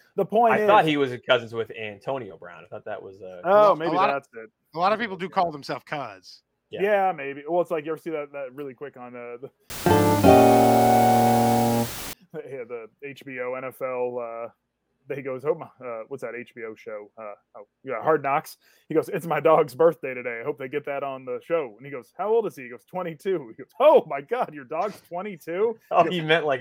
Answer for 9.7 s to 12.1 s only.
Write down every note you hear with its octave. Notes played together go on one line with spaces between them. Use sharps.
G#2 F3 D4 A4 F#5
A#2 A3 C#4 G4 D#5 F#5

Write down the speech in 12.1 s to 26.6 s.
the, the HBO NFL uh, he goes, "Oh my, uh, what's that HBO show? Uh, oh, yeah, Hard Knocks." He goes, "It's my dog's birthday today. I hope they get that on the show." And he goes, "How old is he?" He goes, "22." He goes, "Oh my god, your dog's 22." Oh, he, meant like